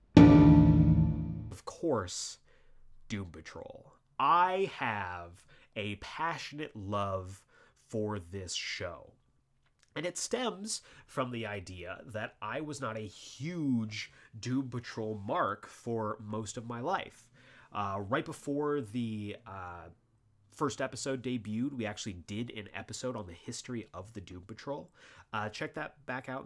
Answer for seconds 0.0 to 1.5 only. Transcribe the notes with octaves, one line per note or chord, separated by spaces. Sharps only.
A1 D#2 C#3 D4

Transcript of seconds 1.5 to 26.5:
of course, Doom Patrol. I have a passionate love for this show. And it stems from the idea that I was not a huge Doom Patrol mark for most of my life. Uh, right before the uh, first episode debuted, we actually did an episode on the history of the Doom Patrol. Uh, check that back out in